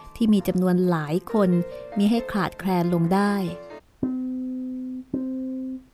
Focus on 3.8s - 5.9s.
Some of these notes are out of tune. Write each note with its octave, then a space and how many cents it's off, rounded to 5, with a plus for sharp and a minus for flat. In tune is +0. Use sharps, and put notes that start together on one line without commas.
C4 -40
C4 -10